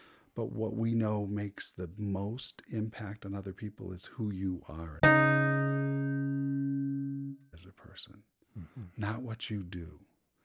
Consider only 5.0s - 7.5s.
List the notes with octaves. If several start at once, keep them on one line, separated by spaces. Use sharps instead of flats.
C#3 D#4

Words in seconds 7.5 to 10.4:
as a person, mm-hmm. not what you do.